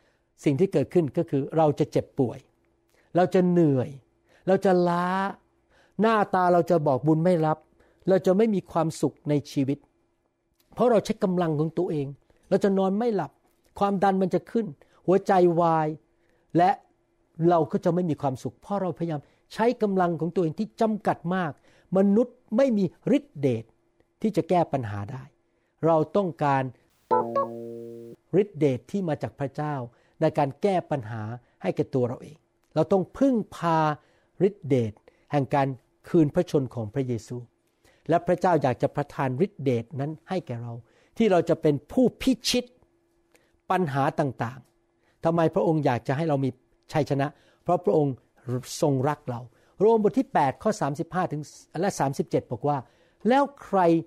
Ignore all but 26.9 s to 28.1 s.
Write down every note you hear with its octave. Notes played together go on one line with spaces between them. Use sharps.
A#2 A4 B4
C#5